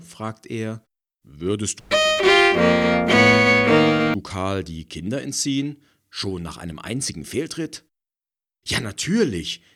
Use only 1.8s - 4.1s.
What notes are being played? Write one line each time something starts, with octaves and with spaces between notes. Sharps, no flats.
D#5
F4 G4
F2 A#3
A2 B3 C#5
D#3 A#3